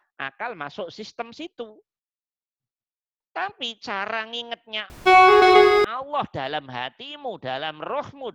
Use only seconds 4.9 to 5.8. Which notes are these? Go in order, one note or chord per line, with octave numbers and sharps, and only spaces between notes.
F#4
G#4
F#4
G#4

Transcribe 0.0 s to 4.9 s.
akal masuk sistem situ. Tapi cara ngingetnya